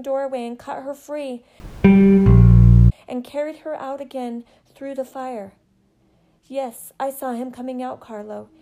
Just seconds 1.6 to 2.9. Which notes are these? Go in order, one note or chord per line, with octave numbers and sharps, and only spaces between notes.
G3
A#1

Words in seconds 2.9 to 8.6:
and carried her out again through the fire. Yes, I saw him coming out, Carlo.